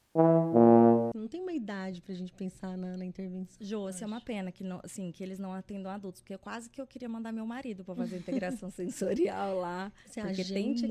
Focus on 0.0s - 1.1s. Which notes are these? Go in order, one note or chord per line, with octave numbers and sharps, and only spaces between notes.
E3
A#2